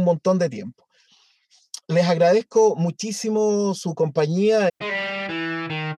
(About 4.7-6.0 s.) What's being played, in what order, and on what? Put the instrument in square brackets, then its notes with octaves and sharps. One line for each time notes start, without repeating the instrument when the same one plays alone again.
[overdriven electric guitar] G#3
G3
E3
D#3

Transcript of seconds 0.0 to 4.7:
montón de tiempo. Les agradezco muchísimo su compañía